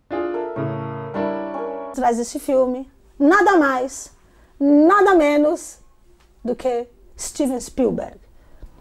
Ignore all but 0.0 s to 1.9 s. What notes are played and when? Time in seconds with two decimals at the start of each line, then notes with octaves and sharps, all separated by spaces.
0.11 D4 F4 G#4
0.34 A4 A#4 E5
0.56 A2 C#3 C#5
1.14 G3 D4 E4 A#4 C#5 A5
1.54 C#4 A#4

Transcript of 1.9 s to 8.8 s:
trás desse filme? Nada mais, nada menos do que Steven Spielberg.